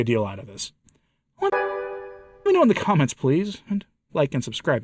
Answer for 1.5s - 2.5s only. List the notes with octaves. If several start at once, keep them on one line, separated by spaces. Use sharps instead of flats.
G4 B4 D5 G#5